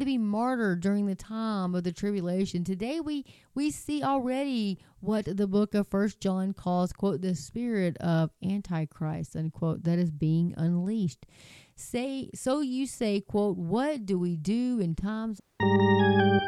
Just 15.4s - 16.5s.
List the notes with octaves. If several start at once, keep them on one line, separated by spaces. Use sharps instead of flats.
G#2 G3 A#5
A#5
G#5
G5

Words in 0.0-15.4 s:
to be martyred during the time of the tribulation. Today we, we see already what the book of First John calls, quote, the spirit of Antichrist, unquote, that is being unleashed. Say so you say, quote, what do we do in times